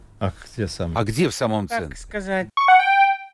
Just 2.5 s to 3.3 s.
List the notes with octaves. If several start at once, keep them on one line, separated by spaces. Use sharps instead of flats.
C#6
F#5
G5